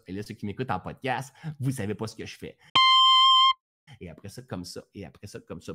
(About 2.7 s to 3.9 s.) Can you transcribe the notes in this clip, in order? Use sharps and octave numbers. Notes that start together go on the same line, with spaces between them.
C6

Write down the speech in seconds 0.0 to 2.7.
Et là, ceux qui m'écoutent en podcast, vous ne savez pas ce que je fais.